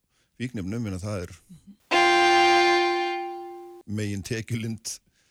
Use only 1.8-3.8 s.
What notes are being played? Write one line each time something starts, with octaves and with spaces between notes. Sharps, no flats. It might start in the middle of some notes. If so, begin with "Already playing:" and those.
F4 G5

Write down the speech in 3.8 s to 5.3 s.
megin tekjulind